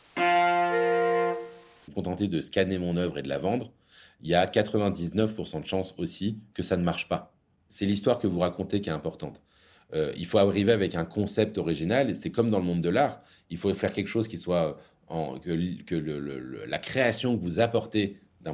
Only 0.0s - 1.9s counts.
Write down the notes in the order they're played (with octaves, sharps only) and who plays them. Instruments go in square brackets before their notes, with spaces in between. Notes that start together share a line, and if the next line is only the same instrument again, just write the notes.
[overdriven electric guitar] F3 [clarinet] F5
[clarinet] A#4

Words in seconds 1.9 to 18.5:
me contenter de scanner mon œuvre et de la vendre, il y a 99% de chances aussi que ça ne marche pas. C'est l'histoire que vous racontez qui est importante. Euh, il faut arriver avec un concept original. C'est comme dans le monde de l'art. Il faut faire quelque chose qui soit en, que, la création que vous apportez d'un